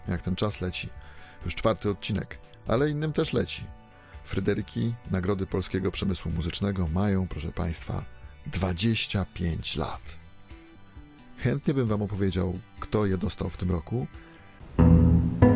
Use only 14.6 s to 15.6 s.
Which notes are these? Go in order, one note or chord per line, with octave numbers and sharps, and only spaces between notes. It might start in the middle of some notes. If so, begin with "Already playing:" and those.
A#1 E2
G#2 B3